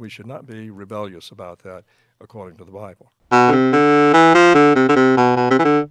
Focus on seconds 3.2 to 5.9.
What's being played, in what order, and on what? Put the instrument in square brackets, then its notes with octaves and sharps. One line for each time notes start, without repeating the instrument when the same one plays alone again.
[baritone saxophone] B2
D3
C3
D3
E3
F3
D3
C3
D3
C3
B2
B2
C3
E3
D3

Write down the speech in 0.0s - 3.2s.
We should not be rebellious about that according to the Bible.